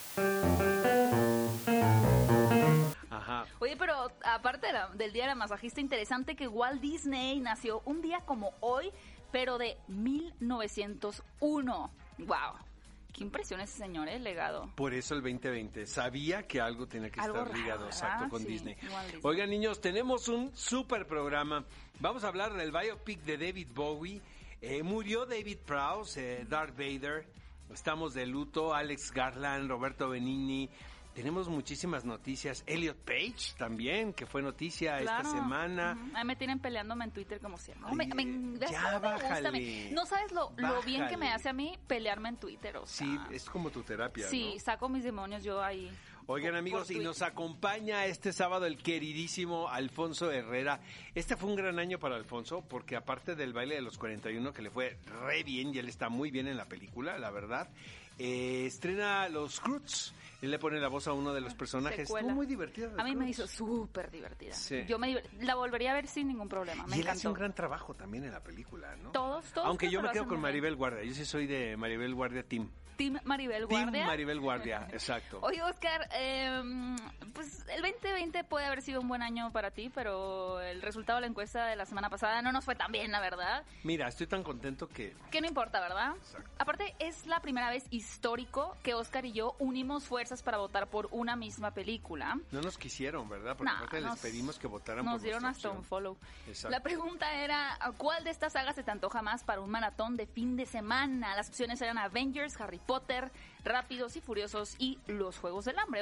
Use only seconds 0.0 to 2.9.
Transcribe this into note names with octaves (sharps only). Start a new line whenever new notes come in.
G3
F2
G3
B3
A#2
A#3
A2
B1
A#2
A#3
D#3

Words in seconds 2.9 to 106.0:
Ajá. Oye, pero aparte de la- del Día de la Masajista, interesante que Walt Disney nació un día como hoy, pero de 1901. ¡Wow! Qué impresión ese señor, ¿eh? Legado. Por eso el 2020 sabía que algo tenía que Algo estar raro, ligado, ¿verdad? exacto, con Sí, Disney. Disney. Oigan, niños, tenemos un super programa. Vamos a hablar del biopic de David Bowie. Eh, murió David Prowse, eh, Darth Vader. Estamos de luto. Alex Garland, Roberto Benigni. Tenemos muchísimas noticias. Elliot Page también, que fue noticia esta semana. Ujú. Ahí me tienen peleándome en Twitter como siempre. No, me, me- ya, bájale. No sabes lo, lo bien que me hace a mí pelearme en Twitter, o sea. Sí, es como tu terapia, Sí, ¿no? saco mis demonios yo ahí. Oigan amigos, y nos acompaña este sábado el queridísimo Alfonso Herrera. Este fue un gran año para Alfonso porque aparte del baile de los 41 que le fue re bien y él está muy bien en la película, la verdad, eh, estrena Los Croods. Él le pone la voz a uno de los personajes. Estuvo muy divertida. A mí me hizo súper divertida. Sí. Yo me la volvería a ver sin ningún problema. Me y él hace un gran trabajo también en la película, ¿no? Todos, todos Aunque yo me quedo con. Maribel Guardia. Yo sí soy de Maribel Guardia Team. Team Maribel Guardia. Team Maribel Guardia, exacto. Oye, Oscar, eh, pues el 2020 puede haber sido un buen año para ti, pero el resultado de la encuesta de la semana pasada no nos fue tan bien, la verdad. Mira, estoy tan contento que Que no importa, ¿verdad? Exacto. Aparte, es la primera vez histórico que Oscar y yo unimos fuerzas para votar por una misma película. no nos quisieron, ¿verdad? Porque Nah, aparte nos- les pedimos que votaran Nos por dieron hasta un opción. follow. Exacto. La pregunta era, ¿a ¿cuál de estas sagas se te antoja más para un maratón de fin de semana? Las opciones eran Avengers, Harry Potter, Rápidos y Furiosos y Los Juegos del Hambre.